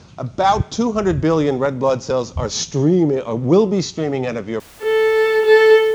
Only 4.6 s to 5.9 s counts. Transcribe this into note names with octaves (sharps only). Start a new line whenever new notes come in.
A4
A4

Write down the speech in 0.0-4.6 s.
About 200 billion red blood cells are streaming or will be streaming out of your